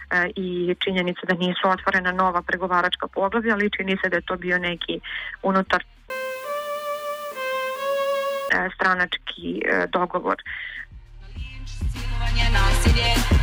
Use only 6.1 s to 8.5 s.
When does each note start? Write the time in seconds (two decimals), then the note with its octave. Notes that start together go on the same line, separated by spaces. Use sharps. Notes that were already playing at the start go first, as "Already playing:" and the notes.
Already playing: C5
6.47 D5
7.34 C5
7.78 C#5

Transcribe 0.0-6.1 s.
i činjenica da nisu otvorena nova pregovaračka poglavlja, ali čini se da je to bio neki unutar